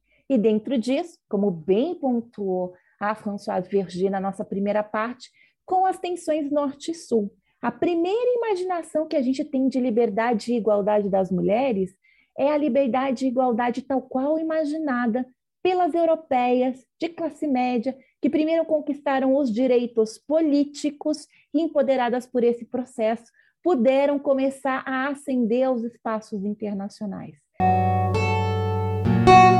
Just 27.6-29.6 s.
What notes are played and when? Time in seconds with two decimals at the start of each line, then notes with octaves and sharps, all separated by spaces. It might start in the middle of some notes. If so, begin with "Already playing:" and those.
Already playing: G2 F#3 F#4
28.14 A4
29.05 A#2 F#3
29.27 F#4